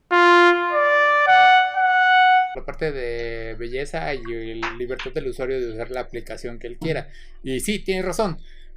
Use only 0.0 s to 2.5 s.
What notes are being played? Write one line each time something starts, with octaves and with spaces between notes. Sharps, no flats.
F4
D5
F#5
F#5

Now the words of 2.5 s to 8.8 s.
la parte de belleza y libertad del usuario de usar la aplicación que él quiera. Y sí, tienes razón.